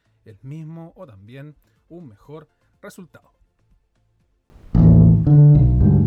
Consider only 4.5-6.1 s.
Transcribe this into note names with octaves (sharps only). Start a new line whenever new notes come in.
A1 D#2
D3
B1
D2 G#2 G3